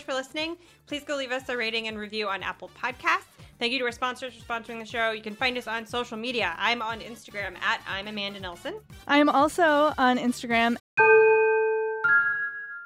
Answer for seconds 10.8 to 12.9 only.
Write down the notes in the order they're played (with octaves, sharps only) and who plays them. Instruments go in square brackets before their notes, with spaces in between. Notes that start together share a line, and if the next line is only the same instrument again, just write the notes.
[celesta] A4 A5 G6 D#7
F6 G#6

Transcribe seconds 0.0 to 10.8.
for listening. Please go leave us a rating and review on Apple Podcasts. Thank you to our sponsors for sponsoring the show. You can find us on social media. I'm on Instagram at I'm Amanda Nelson. I am also on Instagram